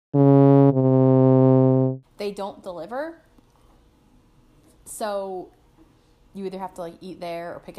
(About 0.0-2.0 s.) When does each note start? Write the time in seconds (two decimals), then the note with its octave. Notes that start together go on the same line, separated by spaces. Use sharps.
0.15 C#3
0.73 C3